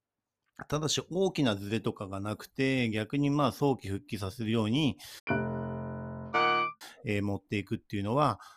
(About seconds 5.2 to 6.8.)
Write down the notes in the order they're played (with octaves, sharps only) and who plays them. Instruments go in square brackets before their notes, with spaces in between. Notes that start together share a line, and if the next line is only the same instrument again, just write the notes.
[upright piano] F1 F#6 D7
[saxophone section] A#2 D#3 F#5 [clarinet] D6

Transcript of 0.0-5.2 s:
ただし大きなズレとかがなくて、逆にまあ早期復帰させるように、